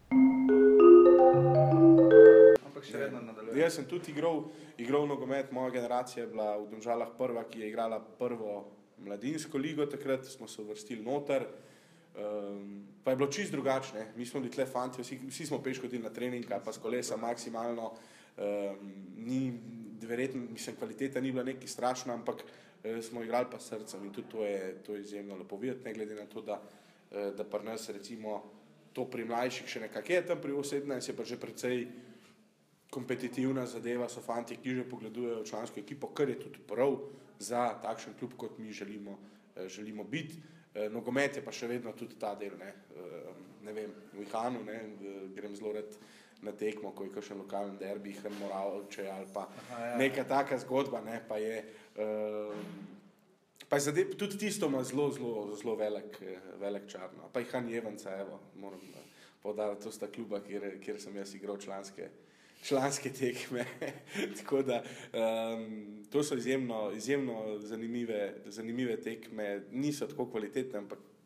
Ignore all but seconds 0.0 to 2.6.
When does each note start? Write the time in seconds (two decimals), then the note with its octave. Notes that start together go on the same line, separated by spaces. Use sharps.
0.12 C4
0.49 G#4
0.80 F4
1.06 C5
1.19 G5
1.33 C#3
1.55 D#5
1.72 E4
1.98 C5
2.11 A4
2.26 C5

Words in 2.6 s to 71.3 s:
Ampak še vedno nadaljujejo. Jaz sem tudi igral, igral nogomet, moja generacija je bila v Domžalah prva, ki je igrala prvo mladinsko ligo, takrat smo se uvrstili noter. Um, pa je bilo čist drugačne, mi smo bili tle fanti, vsi, vsi smo peš hodili na trening, pa s kolesa maksimalno, ni, verjetno, mislim, kvaliteta ni bila neki strašna, ampak eh, smo igrali pa srcem in tudi to je, to je izjemno lepo videti, ne glede na to, da, eh, da pri nas recimo to pri mlajših še nekako je, tam pri 18 je pa že precej kompetitivna zadeva, so fanti, ki že pogledujejo člansko ekipo, kar je tudi prav za takšen klub, kot mi želimo, eh, želimo biti. Eh, nogomet je pa še vedno tudi ta del, ne, eh, ne vem, v Ihanu, ne, grem zelo rad na tekmo, ko je še lokalen derbi, hrm moral, če ali pa Aha, ja. neka taka zgodba, ne, pa je, uh, pa je zadev, tudi tisto ima zelo, zelo, zelo velik, velik čar, no. pa jih Han Jevanca, evo, moram podariti, to sta kluba, kjer, kjer sem jaz igral članske, članske tekme, tako da um, to so izjemno, izjemno zanimive, zanimive tekme, niso tako kvalitetne, ampak